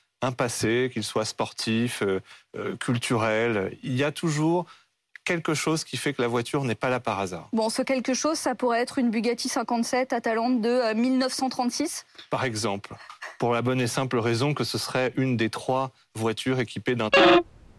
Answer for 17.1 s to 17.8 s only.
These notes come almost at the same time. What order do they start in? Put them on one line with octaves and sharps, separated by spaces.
C#5 G4 E4 F4